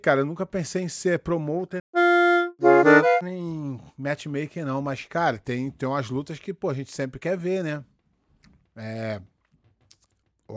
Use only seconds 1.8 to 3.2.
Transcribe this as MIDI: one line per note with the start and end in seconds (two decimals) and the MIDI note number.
1.96 2.44 65
2.61 2.79 49
2.61 2.84 65
2.61 2.84 68
2.84 3.01 51
2.84 2.98 62
2.84 2.98 69
2.84 2.98 70
3.02 3.14 71
3.02 3.16 77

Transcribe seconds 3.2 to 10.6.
nem matchmaker, não. Mas, cara, tem, tem umas lutas que, pô, a gente sempre quer ver, né? É, eu